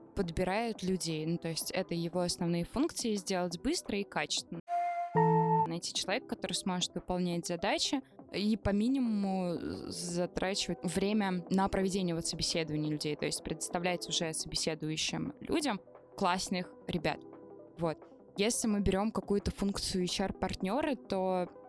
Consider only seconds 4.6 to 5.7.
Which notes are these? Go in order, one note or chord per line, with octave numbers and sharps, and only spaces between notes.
F5
E3 A4 A5 A#5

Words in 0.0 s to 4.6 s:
подбирает людей. Ну, то есть это его основные функции сделать быстро и качественно.